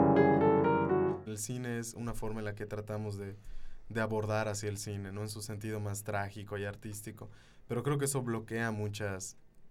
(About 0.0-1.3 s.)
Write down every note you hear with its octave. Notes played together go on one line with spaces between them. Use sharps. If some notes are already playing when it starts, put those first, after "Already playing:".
Already playing: G1 F#2 C#3 E3 G3
G#4
A4
A#4
F#4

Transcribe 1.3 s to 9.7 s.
el cine es una forma en la que tratamos de, de abordar así el cine, ¿no? En su sentido más trágico y artístico. Pero creo que eso bloquea muchas,